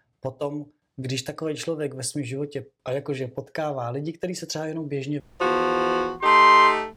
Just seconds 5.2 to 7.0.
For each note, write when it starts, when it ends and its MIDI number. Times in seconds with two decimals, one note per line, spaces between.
5.41 6.13 40
5.41 6.13 53
5.41 6.13 66
6.23 6.84 57
6.23 6.84 63
6.23 6.84 67
6.23 6.70 84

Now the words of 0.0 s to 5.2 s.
potom, když takový člověk ve svém životě a jakože potkává lidi, kteří se třeba jenom běžně